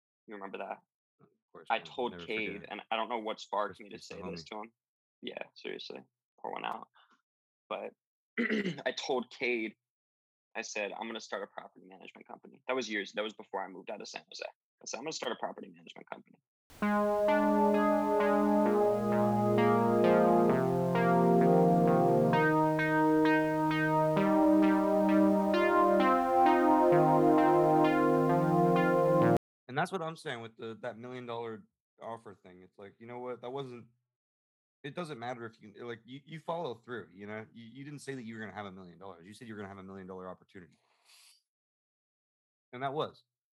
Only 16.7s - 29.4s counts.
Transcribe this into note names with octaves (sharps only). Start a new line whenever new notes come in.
G#3
D4
G#4
G#3
A#2
A#2
A#3
F3
C3
A#3
D#3
D#3
D#4
D#4
D#4
D#4
G3
G3
G3
F4
C4
D#4
D#3
C4
F4
F3
F4
A#2